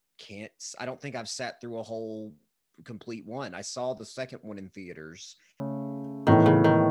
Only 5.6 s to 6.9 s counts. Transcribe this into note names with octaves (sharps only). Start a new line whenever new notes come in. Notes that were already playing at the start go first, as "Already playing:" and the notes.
Already playing: C#3 A3
A2 D#3 E3 B3
C#3
D#3